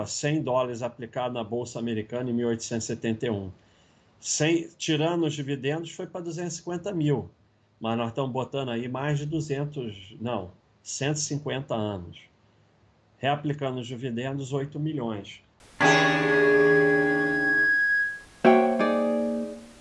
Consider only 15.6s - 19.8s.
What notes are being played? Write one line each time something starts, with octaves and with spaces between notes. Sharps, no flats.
D#2 C#3 D4 G4 G#4 G#6
A#3 F#4 C5 C#5 E5 G5
D#4 G#4 D5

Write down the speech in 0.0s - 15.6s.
100 dólares aplicado na Bolsa Americana em 1871. 100, tirando os dividendos, foi para 250 mil. Mas nós estamos botando aí mais de 200, não, 150 anos. Reaplicando os dividendos, 8 milhões.